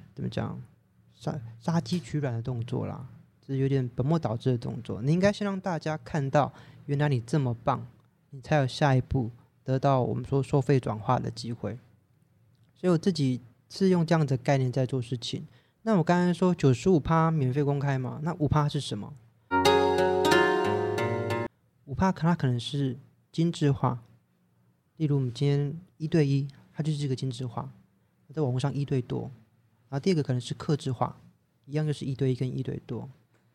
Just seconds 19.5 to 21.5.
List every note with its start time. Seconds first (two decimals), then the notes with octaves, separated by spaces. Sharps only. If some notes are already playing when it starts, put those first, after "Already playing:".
Already playing: F#2 A#4
19.65 F#3 G#4
19.98 F#3
20.25 D#4
20.31 F#3 F4
20.64 G#2
20.98 A#2
21.30 A#2